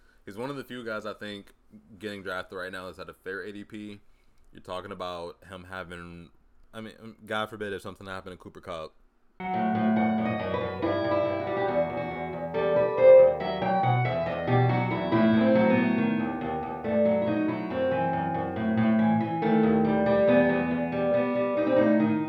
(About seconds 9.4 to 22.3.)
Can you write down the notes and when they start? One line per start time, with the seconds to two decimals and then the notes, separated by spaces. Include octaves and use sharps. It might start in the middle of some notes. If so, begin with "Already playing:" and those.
Already playing: F#3 F#5
9.54 A2
9.75 A2
9.96 F#2 F#5
10.18 F#2
10.25 D#5
10.39 F#2
10.54 B4
10.61 F#2
10.82 G2 E4
11.04 G2
11.11 E4
11.25 G2
11.40 F#4
11.47 G3
11.57 G4
11.68 E2 F#4
11.90 E2
11.97 F#4
12.11 E2
12.33 E2
12.54 G3 A4
12.76 G3 B4
12.97 D#2 C5
13.19 D#2
13.40 F#3 E5
13.62 F#3 G5
13.83 B2 F#5
14.05 E2 E5
14.26 E2 D#5
14.47 B2 G4
14.69 F#3 F#4
14.90 E2 E4
15.12 A2 E4
15.34 A2 B3
15.41 C4
15.55 F#3
15.70 B3
15.77 A2
15.98 D#3
16.19 D#2
16.41 D#2
16.63 D#2
16.84 G2 A3
17.05 F#3
17.22 E4
17.27 F#3 D#4
17.48 F#3 E4
17.70 F#2 C4
17.91 E3
18.13 F#2
18.34 F#2
18.56 A2
18.77 A2
18.99 E3
19.20 E3
19.42 D#3 A3
19.63 D#2
19.85 G3
20.06 G3
20.27 E2 B3
20.49 E2
20.71 E2
20.92 G3
21.14 G3 B3
21.35 G3
21.57 G3 D#4
21.67 C4
21.76 A2 D#4
22.00 D#3 D#4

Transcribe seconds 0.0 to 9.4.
He's one of the few guys I think getting drafted right now is at a fair ADP. You're talking about him having, I mean, um, God forbid if something happened to Cooper Kupp,